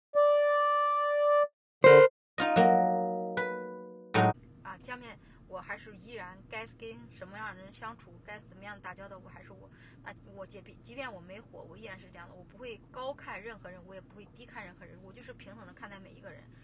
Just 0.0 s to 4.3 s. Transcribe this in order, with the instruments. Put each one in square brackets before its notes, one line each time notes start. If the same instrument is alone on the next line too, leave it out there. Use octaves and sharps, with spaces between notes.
[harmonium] D5
[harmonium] D3 [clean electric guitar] A#4 C5
[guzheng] D#4 F4 D#5
F#3 A#3
B4
A2 F#3 G#3 D#4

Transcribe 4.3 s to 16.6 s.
啊，下面我还是依然该跟什么样的人相处，该怎么样打交道，我还是我。啊，我即便即便我没火，我依然是这样的。我不会高看任何人，我也不会低看任何人，我就是平等的看待每一个人。